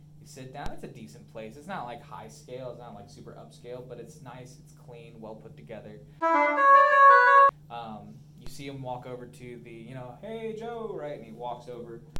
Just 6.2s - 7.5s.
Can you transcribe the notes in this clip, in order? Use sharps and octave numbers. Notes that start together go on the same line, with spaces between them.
E4
D4
C#5
D5
D5
C#5
B4
C#5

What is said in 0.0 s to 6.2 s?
You sit down. It's a decent place. It's not like high scale. It's not like super upscale, but it's nice. It's clean, well put together.